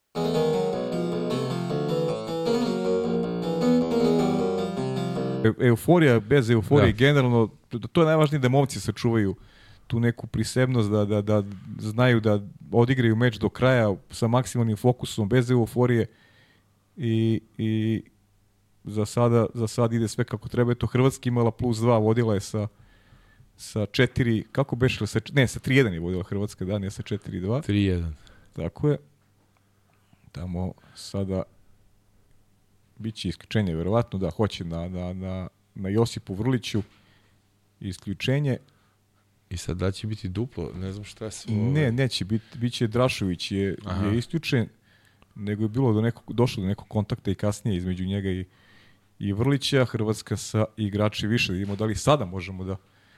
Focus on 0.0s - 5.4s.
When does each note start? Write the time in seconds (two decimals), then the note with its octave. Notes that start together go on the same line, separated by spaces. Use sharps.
0.15 E2 G#3
0.24 A3
0.34 D#3 G#3
0.53 F#3
0.73 B1
0.92 F3
1.12 B1
1.30 C3 A3
1.50 F3
1.70 D2
1.89 E3
2.08 A2
2.27 E3
2.46 C#3 A#3
2.53 B3
2.61 A#3
2.66 F#3
2.85 F#2
3.04 A#1
3.23 A#1
3.43 E3
3.61 E2 B3
3.81 E2
3.91 A#3
4.00 E2 G#3
4.19 F#2 G3
4.39 F#2
4.58 F3
4.77 C3
4.96 F3
5.16 C2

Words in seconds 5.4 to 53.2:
euforija bez euforije, Da. generalno, to- to je najvažnije da momci sačuvaju tu neku prisebnost, da, da, da znaju da odigraju meč do kraja sa maksimalnim fokusom, bez euforije i, i za sada, za sad ide sve kako treba. Eto, Hrvatska imala plus 2, vodila je sa sa 4, kako bešle, sa, ne, sa 3-1 je vodila Hrvatska, da, ne sa 4-2. 3-1. Tako je. Tamo sada biće isključenje, verovatno da hoće na, na, na, na Josipu Vrliću isključenje. I sad da će biti duplo, ne znam šta su... Ne, neće biti, biće Drašović je, Aha. je isključen, nego je bilo do nekog, došlo do nekog kontakta i kasnije između njega i, i Vrlića, Hrvatska sa igrači više, da vidimo da li sada možemo da